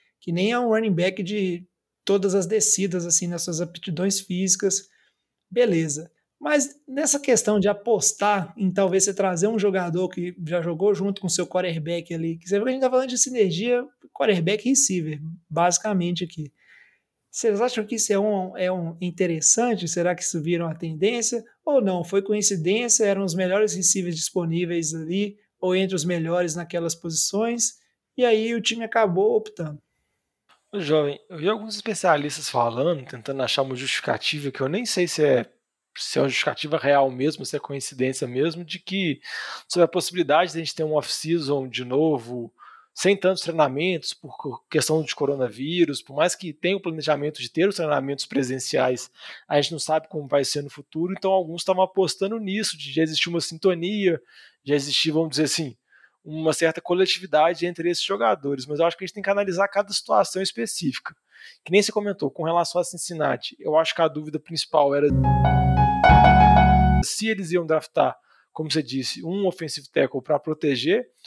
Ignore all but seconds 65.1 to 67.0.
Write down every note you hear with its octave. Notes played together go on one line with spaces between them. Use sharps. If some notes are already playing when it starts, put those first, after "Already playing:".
Already playing: C#2 C3 F#3 C4
G#5
F#5
G#5
F#5
C#2 C3 F#3 A3 G#5
F#5
G#5
F#5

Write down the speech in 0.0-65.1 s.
que nem é um running back de todas as descidas, assim, nas suas aptidões físicas. Beleza. Mas nessa questão de apostar em talvez você trazer um jogador que já jogou junto com seu quarterback ali, que você vê que a gente tá falando de sinergia quarterback receiver, basicamente aqui. Vocês acham que isso é um, é um interessante? Será que isso vira uma tendência? Ou não? Foi coincidência? Eram os melhores receivers disponíveis ali, ou entre os melhores naquelas posições, e aí o time acabou optando. Jovem, eu vi alguns especialistas falando, tentando achar uma justificativa que eu nem sei se é se é uma justificativa real mesmo, se é coincidência mesmo, de que sobre a possibilidade de a gente ter um off-season de novo, sem tantos treinamentos por questão de coronavírus, por mais que tenha o planejamento de ter os treinamentos presenciais, a gente não sabe como vai ser no futuro, então alguns estavam apostando nisso, de já existir uma sintonia, já existir, vamos dizer assim, uma certa coletividade entre esses jogadores, mas eu acho que a gente tem que analisar cada situação específica. Que nem se comentou, com relação a Cincinnati, eu acho que a dúvida principal era